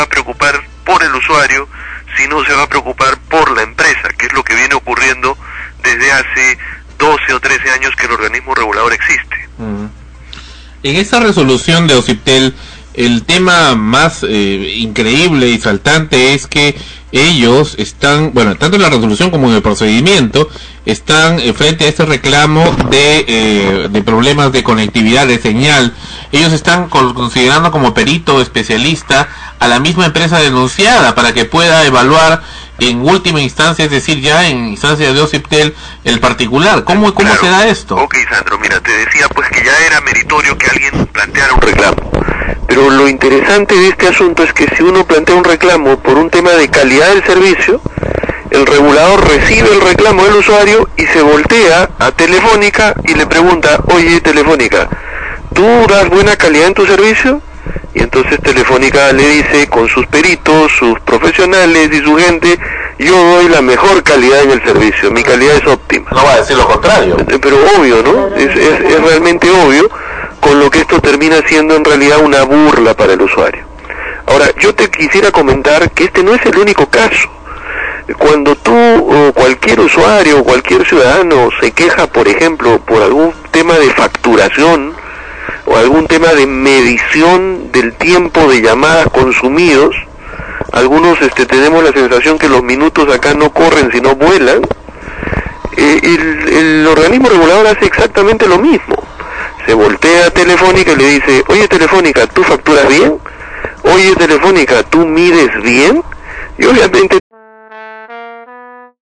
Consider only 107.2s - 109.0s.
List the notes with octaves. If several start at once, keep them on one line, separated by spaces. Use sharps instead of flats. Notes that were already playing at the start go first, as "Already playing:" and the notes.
A3
A3
A#3
B3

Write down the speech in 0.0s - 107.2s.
a preocupar por el usuario, sino se va a preocupar por la empresa, que es lo que viene ocurriendo desde hace 12 o 13 años que el organismo regulador existe. En esa resolución de Ociptel, el tema más eh, increíble y saltante es que ellos están, bueno, tanto en la resolución como en el procedimiento, están eh, frente a este reclamo de, eh, de problemas de conectividad, de señal. Ellos están considerando como perito especialista a la misma empresa denunciada para que pueda evaluar en última instancia, es decir, ya en instancia de OCIPTEL, el particular. ¿Cómo, cómo Claro. se da esto? Ok, Sandro, mira, te decía pues que ya era meritorio que alguien planteara un reclamo. Pero lo interesante de este asunto es que si uno plantea un reclamo por un tema de calidad del servicio, el regulador recibe el reclamo del usuario y se voltea a Telefónica y le pregunta, oye Telefónica, ¿tú das buena calidad en tu servicio? Y entonces Telefónica le dice con sus peritos, sus profesionales y su gente, yo doy la mejor calidad en el servicio, mi calidad es óptima. No va a decir lo contrario. Eh, pero obvio, ¿no? Es, es, es realmente obvio, con lo que esto termina siendo en realidad una burla para el usuario. Ahora, yo te quisiera comentar que este no es el único caso. Cuando tú o cualquier usuario o cualquier ciudadano se queja, por ejemplo, por algún tema de facturación o algún tema de medición del tiempo de llamadas consumidos, algunos este, tenemos la sensación que los minutos acá no corren sino vuelan, eh, el, organismo regulador hace exactamente lo mismo. Se voltea a Telefónica y le dice, oye Telefónica, ¿tú facturas bien? Oye Telefónica, ¿tú mides bien? Y obviamente